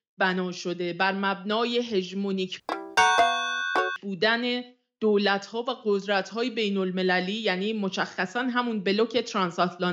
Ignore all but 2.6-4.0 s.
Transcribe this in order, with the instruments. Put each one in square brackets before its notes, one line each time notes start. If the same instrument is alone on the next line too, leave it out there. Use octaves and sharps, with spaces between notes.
[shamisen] G3 E4
[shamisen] A3 [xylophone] F#5 A#5 C#7 [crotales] C#6 F#6 G6
[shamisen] B3 F5
F#4 A4 C#5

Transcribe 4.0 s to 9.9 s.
بودن دولت ها و قدرت های بین المللی یعنی مشخصا همون بلوک ترانس